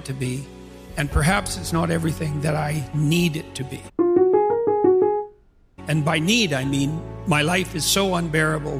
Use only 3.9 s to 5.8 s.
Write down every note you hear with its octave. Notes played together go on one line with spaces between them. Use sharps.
F4
F#4
G#4
A#4
G#4
F#4
G#4